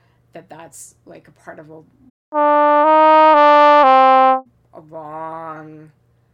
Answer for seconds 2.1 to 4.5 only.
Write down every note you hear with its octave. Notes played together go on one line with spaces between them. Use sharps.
D4
D#4
D4
C4